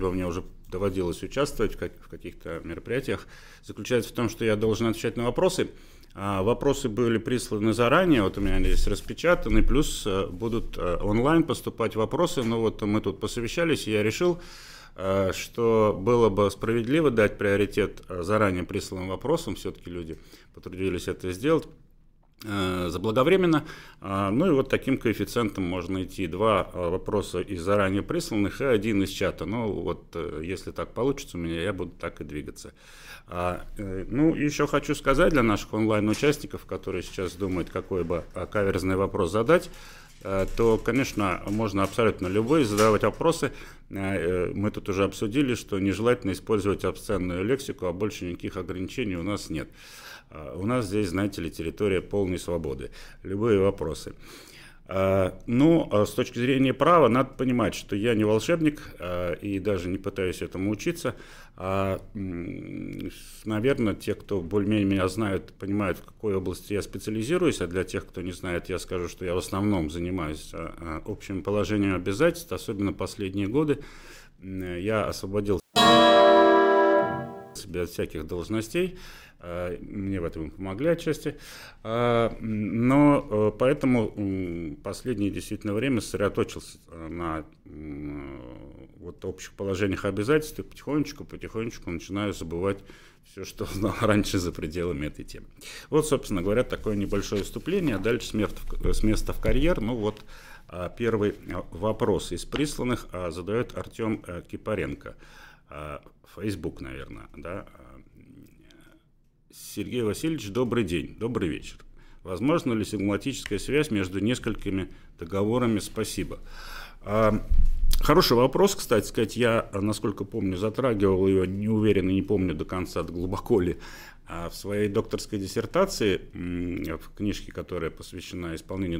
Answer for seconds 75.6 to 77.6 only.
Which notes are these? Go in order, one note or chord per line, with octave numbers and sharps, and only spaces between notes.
G3 A#3 E4 C#5